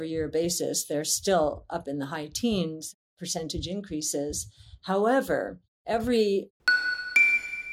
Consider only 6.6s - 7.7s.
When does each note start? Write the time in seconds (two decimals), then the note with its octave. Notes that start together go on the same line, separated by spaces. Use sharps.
6.68 F#6
7.16 D7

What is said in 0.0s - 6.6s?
year basis, they're still up in the high teens percentage increases. However, every